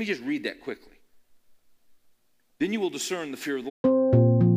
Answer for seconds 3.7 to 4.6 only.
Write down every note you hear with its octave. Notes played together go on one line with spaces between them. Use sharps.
C4 C5
A#2
F3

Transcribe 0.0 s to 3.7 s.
me just read that quickly. Then you will discern the fear of the